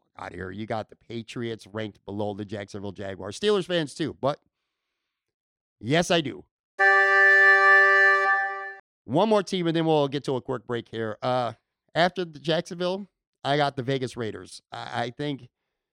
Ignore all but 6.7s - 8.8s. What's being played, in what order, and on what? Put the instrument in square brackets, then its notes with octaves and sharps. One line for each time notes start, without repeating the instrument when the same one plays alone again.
[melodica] G4 D5